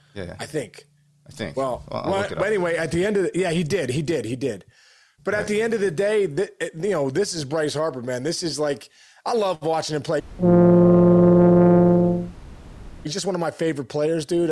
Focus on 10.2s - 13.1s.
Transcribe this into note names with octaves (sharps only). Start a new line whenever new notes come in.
A2 F3